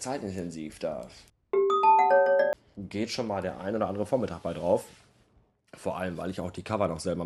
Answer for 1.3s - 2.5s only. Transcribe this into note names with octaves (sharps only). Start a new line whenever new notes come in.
G4
D#6
A5
F#5
C#5
C#5
D5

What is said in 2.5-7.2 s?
geht schon mal der ein oder andere Vormittag bei drauf. Vor allem, weil ich auch die Cover noch selber